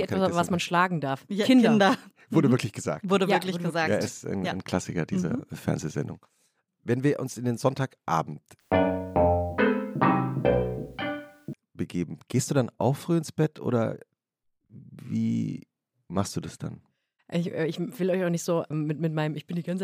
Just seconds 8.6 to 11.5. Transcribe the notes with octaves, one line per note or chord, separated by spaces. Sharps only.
F#2 D4 D5 G#5
F2
G#3 B3 C4 G#4 A4 C5
C3 E3 F#3 D#4 G#4 E5
B1 C5 G5
D4 D5 G5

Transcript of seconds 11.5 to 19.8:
begeben, gehst du dann auch früh ins Bett oder wie machst du das dann? Ich, äh, ich will euch auch nicht so mit, mit meinem, ich bin die ganze